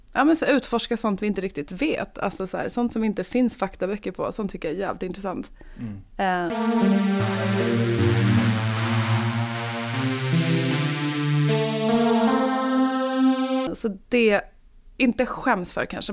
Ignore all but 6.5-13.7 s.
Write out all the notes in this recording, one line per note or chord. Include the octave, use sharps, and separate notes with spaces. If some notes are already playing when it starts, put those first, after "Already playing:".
Already playing: A3 A#3
G3
A2
A#2
G2
A2
A#2
A#2
A#2
C3
E3
D3
A3
A#3
C4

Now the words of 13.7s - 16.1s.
Uh, så det, inte skäms för kanske,